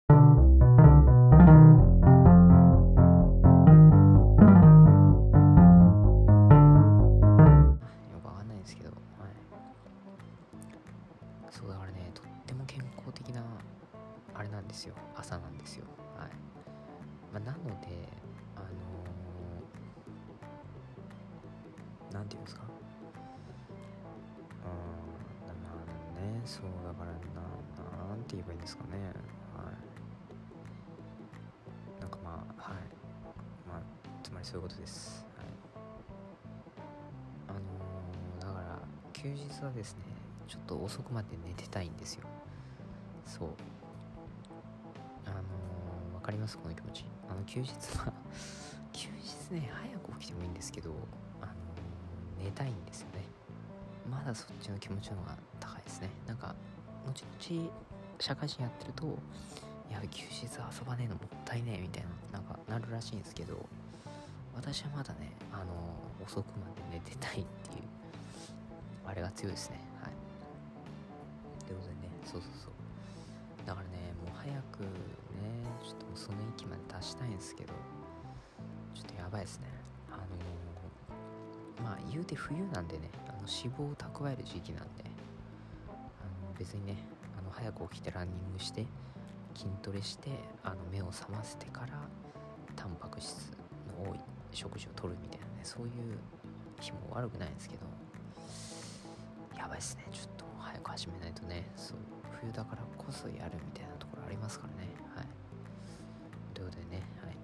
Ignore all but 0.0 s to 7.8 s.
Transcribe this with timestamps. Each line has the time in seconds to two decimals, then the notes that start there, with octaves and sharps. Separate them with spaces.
0.10 B2 D3
0.37 C2
0.61 B2
0.78 D#3
0.84 C2 D3
1.07 B2
1.31 C2 D#3
1.40 F3
1.47 D#3
1.55 B2
1.78 F1
2.03 F2 C3
2.25 F1 F2 F3
2.50 F2 C3
2.73 F1
2.97 F2 C3
3.20 F1
3.44 F2 C3
3.67 G#1 D#3
3.92 G2 D3
4.15 G#1
4.38 D3
4.41 G2 G#3
4.48 G3
4.55 F3
4.62 G#1 D#3
4.85 G2 D3
5.09 G#1
5.33 G2 D3
5.57 G#1 F2 F3
5.80 G#2
6.04 G#1
6.28 G#2
6.51 G#1 D3
6.75 G#2
6.99 G#1
7.22 G#2
7.39 D#3
7.45 C2 D3